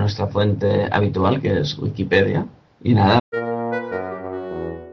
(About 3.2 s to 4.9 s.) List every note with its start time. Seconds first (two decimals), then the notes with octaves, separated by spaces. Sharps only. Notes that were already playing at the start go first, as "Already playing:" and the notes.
3.33 A#2 A#4
3.72 B4
3.91 F#2 A#4
4.11 G4
4.21 F#2
4.31 F#4
4.50 E2